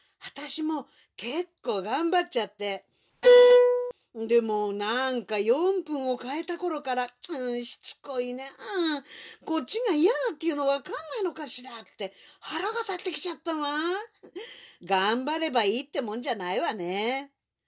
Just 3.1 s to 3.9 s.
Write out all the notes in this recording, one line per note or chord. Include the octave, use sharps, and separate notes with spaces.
B4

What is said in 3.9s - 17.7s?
でもなんか4分を変えた頃から、うん、しつこいね。うん、こっちが嫌だっていうのわかんないのかしらって腹が立ってきちゃったわ。頑張ればいいってもんじゃないわね。